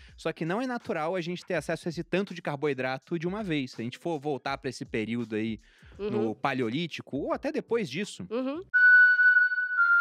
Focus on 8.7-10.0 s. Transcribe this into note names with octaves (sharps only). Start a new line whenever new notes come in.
F#6
F6